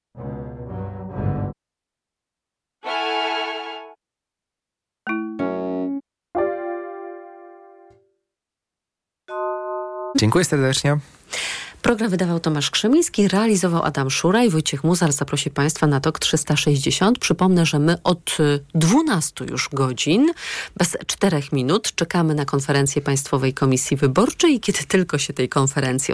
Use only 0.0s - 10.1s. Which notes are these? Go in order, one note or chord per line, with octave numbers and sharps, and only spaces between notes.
C#2 B2
G2 F#3
G1 C2 G#2 B2 D3
E4 A4 F#5 G#5 C#6 F6
A3 E4
F#2 C#4
F4 G4 D5
F#4 D#5 A5 C6 D#6